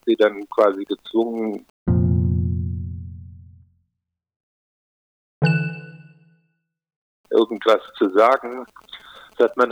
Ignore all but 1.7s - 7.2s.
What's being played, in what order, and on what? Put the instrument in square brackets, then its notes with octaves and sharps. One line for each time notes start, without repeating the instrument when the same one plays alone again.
[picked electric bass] F1 F2 A#2 F3
[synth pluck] D3 E3 F#6 E7